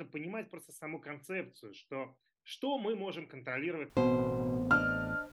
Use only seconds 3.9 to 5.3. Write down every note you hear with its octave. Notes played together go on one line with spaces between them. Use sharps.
A1 B2 B3 C4 C5
D4 D#5 F6